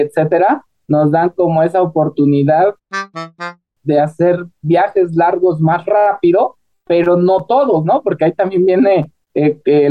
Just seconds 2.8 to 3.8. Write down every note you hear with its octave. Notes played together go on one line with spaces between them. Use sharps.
G3
E3
F3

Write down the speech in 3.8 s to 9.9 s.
de hacer viajes largos más rápido, pero no todos, ¿no? Porque ahí también viene eh, eh,